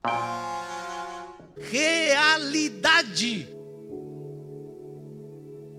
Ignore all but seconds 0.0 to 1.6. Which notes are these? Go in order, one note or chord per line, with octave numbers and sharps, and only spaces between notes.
A#2 F3 F#3 F4 G5 G#5